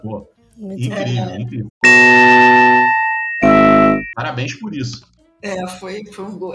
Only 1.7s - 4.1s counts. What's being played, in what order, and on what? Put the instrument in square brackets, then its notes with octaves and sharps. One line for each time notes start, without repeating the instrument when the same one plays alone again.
[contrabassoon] B2 [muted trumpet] A5 [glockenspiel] A#6 E7
[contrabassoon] G#1 [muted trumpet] E5 [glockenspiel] D7